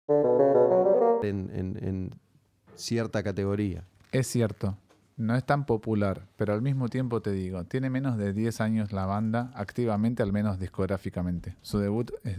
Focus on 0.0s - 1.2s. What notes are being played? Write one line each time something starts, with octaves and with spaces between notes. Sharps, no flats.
D3
B2
C#3
B2
F#3
G3
B3
A#3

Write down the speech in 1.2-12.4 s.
en, en- en cierta categoría. Es cierto, no es tan popular, pero al mismo tiempo te digo, tiene menos de 10 años la banda, activamente, al menos discográficamente. Su debut es